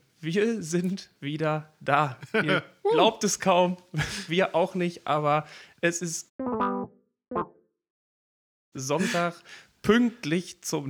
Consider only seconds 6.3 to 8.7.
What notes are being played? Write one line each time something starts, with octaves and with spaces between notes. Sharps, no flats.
C4
B3
A3
G3 B3
B3
F3 A3